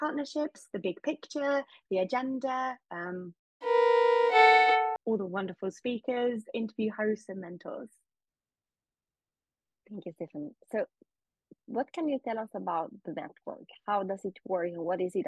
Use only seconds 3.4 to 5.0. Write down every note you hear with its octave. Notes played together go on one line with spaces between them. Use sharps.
A#4 B4
A4 F#5